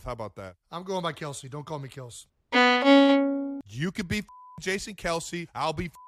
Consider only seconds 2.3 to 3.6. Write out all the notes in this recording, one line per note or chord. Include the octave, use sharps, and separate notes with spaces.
B3
C#4